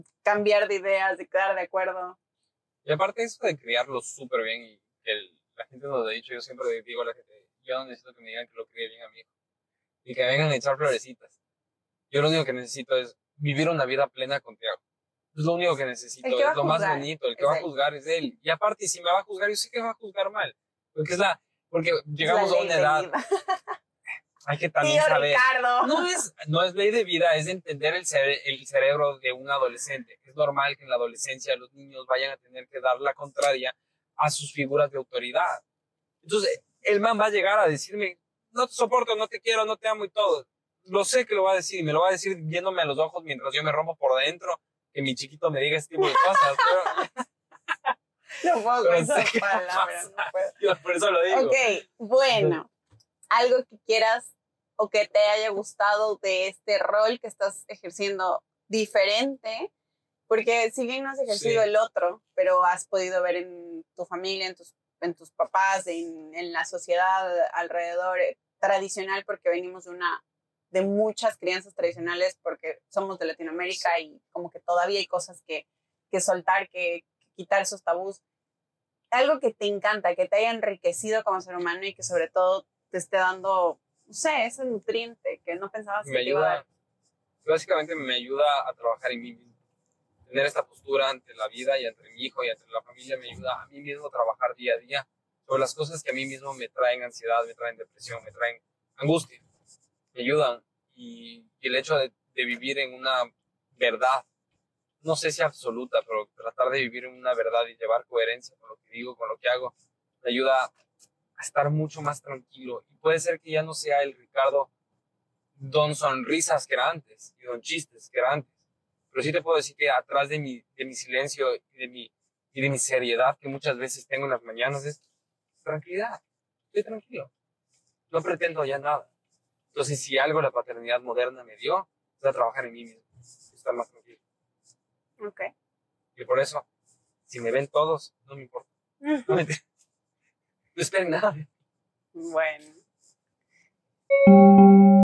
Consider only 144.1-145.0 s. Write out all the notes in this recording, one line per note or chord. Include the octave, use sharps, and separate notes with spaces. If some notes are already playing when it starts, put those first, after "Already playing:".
Already playing: C#5
G3
G3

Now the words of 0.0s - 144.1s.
cambiar de ideas, de quedar de acuerdo. Y aparte eso de criarlo súper bien y el- la gente nos lo ha dicho, yo siempre digo a la gente, yo no necesito que me digan que lo críe bien a mi hijo. Y que vengan a echar florecitas. Yo lo único que necesito es vivir una vida plena con Tiago. Es lo único que necesito, que es lo más bonito, el que va a juzgar es él. Y aparte, si me va a juzgar, yo sé que va a juzgar mal. Porque es la, porque llegamos La a una edad. hay que también Tío saber. Ricardo. No es, no es ley de vida, es entender el, cere- el cerebro de un adolescente. Es normal que en la adolescencia los niños vayan a tener que dar la contraria a sus figuras de autoridad. Entonces, el man va a llegar a decirme, no te soporto, no te quiero, no te amo y todo. Lo sé que lo va a decir me lo va a decir viéndome a los ojos mientras yo me rompo por dentro, que mi chiquito me diga este tipo de cosas. Pero No puedo con esas palabras, no puedo. yo por eso lo digo. Ok, bueno, algo que quieras o que te haya gustado de este rol que estás ejerciendo diferente, porque si bien no has ejercido Sí. el otro, pero has podido ver en tu familia, en tus, en tus papás, en, en la sociedad alrededor eh, tradicional, porque venimos de una de muchas crianzas tradicionales porque somos de Latinoamérica y como que todavía hay cosas que, que soltar, que, que quitar esos tabús algo que te encanta, que te haya enriquecido como ser humano y que sobre todo te esté dando, no sé, ese nutriente que no pensabas que me te iba a dar. ayuda, básicamente me ayuda a trabajar en mí mismo. Tener esta postura ante la vida y ante mi hijo y ante la familia me ayuda a mí mismo a trabajar día a día sobre las cosas que a mí mismo me traen ansiedad, me traen depresión, me traen angustia. Me ayudan. Y, y el hecho de, de vivir en una verdad, no sé si absoluta, pero tratar de vivir en una verdad y llevar coherencia con lo que digo, con lo que hago, me ayuda a estar mucho más tranquilo. Y puede ser que ya no sea el Ricardo don sonrisas que era antes y don chistes que era antes. Pero sí te puedo decir que atrás de mi, de mi silencio y de mi, y de mi seriedad que muchas veces tengo en las mañanas es tranquilidad. Estoy tranquilo. No pretendo ya nada. Entonces, si algo la paternidad moderna me dio, es a trabajar en mí mismo, estar más tranquilo. Ok. Y por eso, si me ven todos, no me importa. No, me- no esperen nada. Bueno.